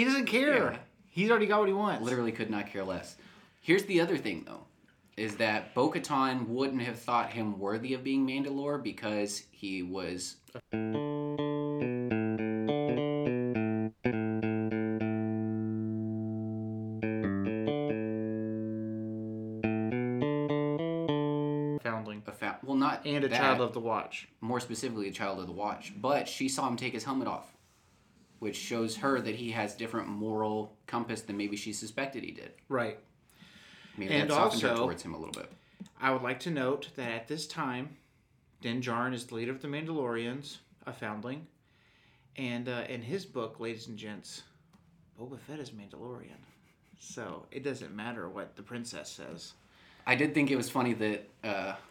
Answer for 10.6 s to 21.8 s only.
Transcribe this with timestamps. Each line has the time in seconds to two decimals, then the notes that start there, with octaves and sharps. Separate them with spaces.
10.73 A2
10.95 D3
11.39 D3
11.82 B2
12.11 A2
12.39 A2
12.69 D3
12.89 B2
12.97 D3
13.26 B2
13.55 A2
14.06 B2
14.13 A2
14.43 A2
14.71 A2
15.01 A2
17.03 A2
17.24 G2
17.46 A2
17.67 D3
17.90 A2
19.64 A2
19.92 B2
20.22 D3
20.50 D3
20.79 E3
21.09 D3